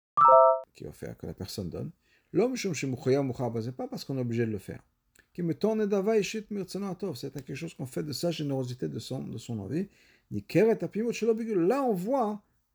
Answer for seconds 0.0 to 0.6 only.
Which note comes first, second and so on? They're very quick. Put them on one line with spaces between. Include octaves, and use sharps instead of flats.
D6 E6 A#5 C5 E5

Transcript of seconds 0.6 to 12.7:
est offert, que la personne donne, l'homme ce n'est pas parce qu'on est obligé de le faire. Nedava c'est quelque chose qu'on fait de sa générosité, de son, de son envie. Là, on voit